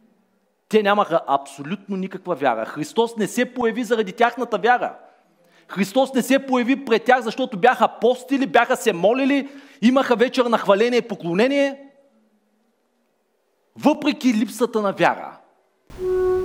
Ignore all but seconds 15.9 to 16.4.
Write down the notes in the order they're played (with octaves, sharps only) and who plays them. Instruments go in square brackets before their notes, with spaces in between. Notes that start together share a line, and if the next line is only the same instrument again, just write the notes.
[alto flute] F#4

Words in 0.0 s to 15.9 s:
Те нямаха абсолютно никаква вяра. Христос не се появи заради тяхната вяра. Христос не се появи пред тях, защото бяха постили, бяха се молили, имаха вечер на хваление и поклонение. Въпреки липсата на вяра,